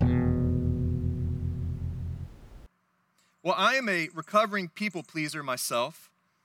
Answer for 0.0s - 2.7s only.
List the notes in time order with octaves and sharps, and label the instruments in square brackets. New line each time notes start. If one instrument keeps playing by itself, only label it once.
[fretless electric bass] F1 E2 B2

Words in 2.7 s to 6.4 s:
Well, I am a recovering people pleaser myself,